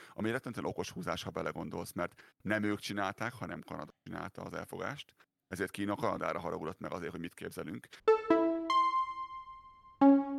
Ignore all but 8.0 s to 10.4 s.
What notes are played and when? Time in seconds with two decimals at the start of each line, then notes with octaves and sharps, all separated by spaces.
8.08 A4
8.30 E4
8.70 C6
10.01 C#4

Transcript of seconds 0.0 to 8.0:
Ami rettentően okos húzás, ha belegondolsz, mert nem ők csinálták, hanem Kanada csinálta az elfogást. Ezért Kína Kanadára haragudott meg azért, hogy mit képzelünk.